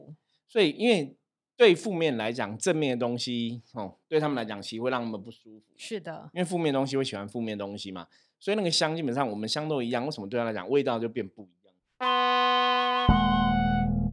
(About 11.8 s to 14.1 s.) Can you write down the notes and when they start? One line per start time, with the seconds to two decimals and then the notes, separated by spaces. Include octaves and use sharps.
12.03 B3 C6
13.08 D#1 G#3 A#3 F#5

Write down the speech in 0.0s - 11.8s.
哦所以因为对负面来讲，正面的东西哦，对他们来讲其实会让他们不舒服。是的，因为负面的东西会喜欢负面的东西嘛，所以那个香基本上我们香都一样，为什么对他来讲味道就变不一样？